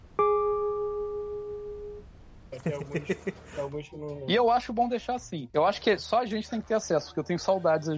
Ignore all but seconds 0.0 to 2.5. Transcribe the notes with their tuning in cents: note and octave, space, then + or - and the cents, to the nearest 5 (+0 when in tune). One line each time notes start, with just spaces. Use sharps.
G#4 +0 D6 +0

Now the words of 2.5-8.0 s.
Tem alguns, tem alguns que não. E eu acho bom deixar assim. Eu acho que só a gente tem que ter acesso, porque eu tenho saudades às